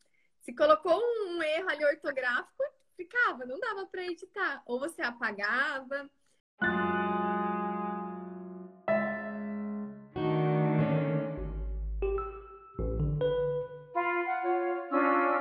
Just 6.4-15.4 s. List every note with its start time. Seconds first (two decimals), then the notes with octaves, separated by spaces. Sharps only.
6.62 F#2 G#3 F4 F#6 A6
8.88 C#2 G#3 E5 A6
10.16 D#3 A3 D4 D#4 F#4
10.79 D3 A#3 C#4
11.37 G#1
12.02 G4
12.18 E6
12.79 A1
13.00 D3
13.21 B4
13.94 F4 B5
14.25 F#5
14.43 F4 C#5
14.91 C#4 D4 F4 E6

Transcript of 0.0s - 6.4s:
Se colocou um erro ali ortográfico, ficava, não dava para editar. Ou você apagava.